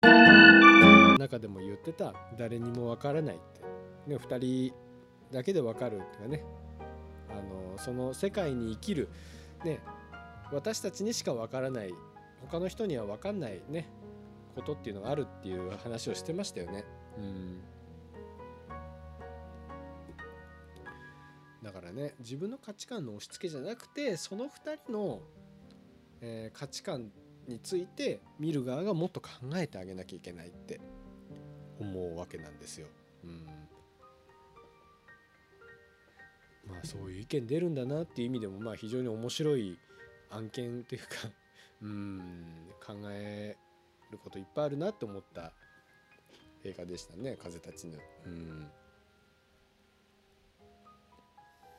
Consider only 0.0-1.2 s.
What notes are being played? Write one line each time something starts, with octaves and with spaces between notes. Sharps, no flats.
A#3 B3 E4 A5 F#6
E3 G#3 C4
D6
G#3 C4 C#5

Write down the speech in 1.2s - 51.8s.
中でも言ってた「誰にもわからない」って、ね、2人 だけでわかるっていうかねあのその世界に生きる、ね、私たちにしかわからない他の人には分かんないねことっていうのがあるっていう話をしてましたよね。うん だからね自分の価値観の押し付けじゃなくてその2人の、えー、価値観について見る側がもっと考えてあげなきゃいけないって思うわけなんですよ。うんまあそういう意見出るんだなっていう意味でもまあ非常に面白い案件というかうん考えることいっぱいあるなって思った映画でしたね「風立ちぬ」うん。